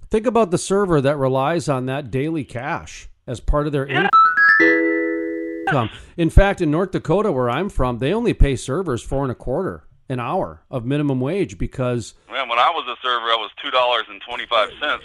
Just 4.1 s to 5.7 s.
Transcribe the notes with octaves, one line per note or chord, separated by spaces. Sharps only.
E6
F#6
G#6
A6
E4 G#4 B4 B6